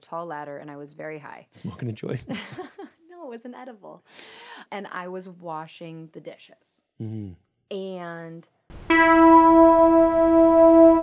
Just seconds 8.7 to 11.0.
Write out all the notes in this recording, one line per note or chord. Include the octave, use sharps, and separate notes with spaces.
E4